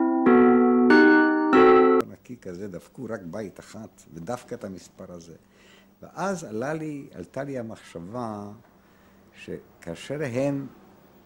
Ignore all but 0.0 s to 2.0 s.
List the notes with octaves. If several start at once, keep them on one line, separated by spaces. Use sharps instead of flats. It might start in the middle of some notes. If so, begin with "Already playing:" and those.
Already playing: C4 E4
B3 F#4 A4
D#4 G4 F#6
C4 F#4 A4 E6